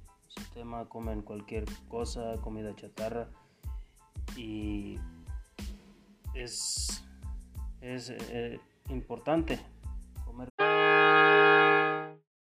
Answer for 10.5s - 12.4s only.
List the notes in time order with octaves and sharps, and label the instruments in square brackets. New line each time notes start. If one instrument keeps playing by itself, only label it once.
[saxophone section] D#3 G#4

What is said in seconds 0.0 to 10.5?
ese tema, comen cualquier cosa, comida chatarra y es, es eh, importante comer